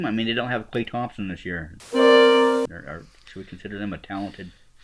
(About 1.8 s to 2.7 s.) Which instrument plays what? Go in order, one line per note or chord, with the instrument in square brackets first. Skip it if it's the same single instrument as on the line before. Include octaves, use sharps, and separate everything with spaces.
[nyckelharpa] C4 D5 [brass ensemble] A#4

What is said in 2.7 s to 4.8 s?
Are, are, should we consider them a talented